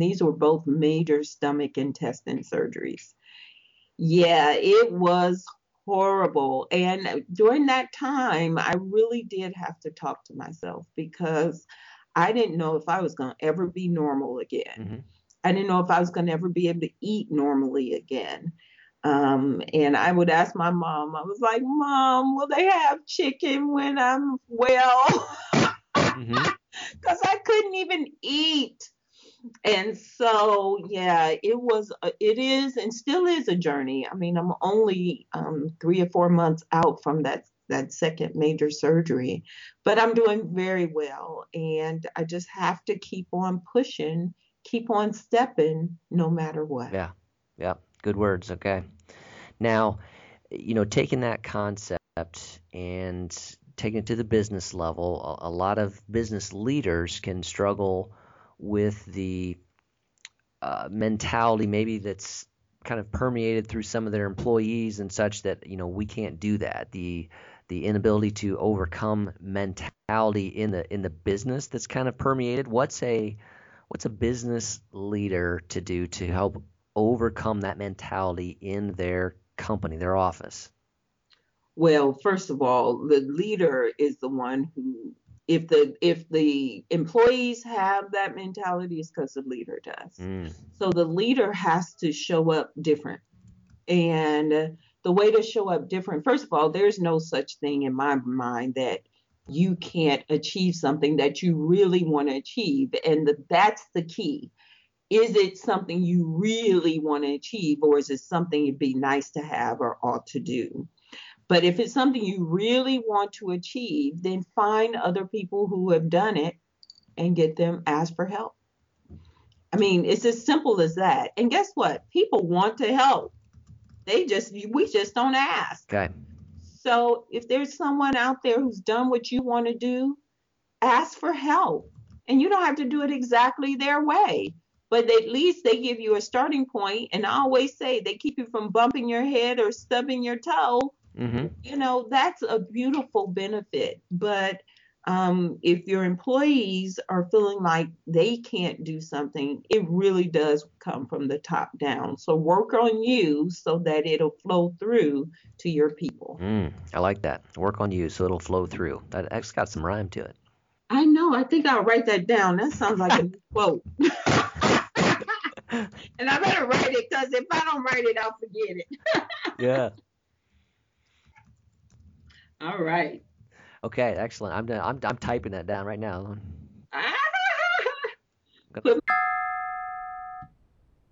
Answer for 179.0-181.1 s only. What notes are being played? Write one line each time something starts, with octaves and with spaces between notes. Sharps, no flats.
F#5 D#6 E6 G#6 A6 C7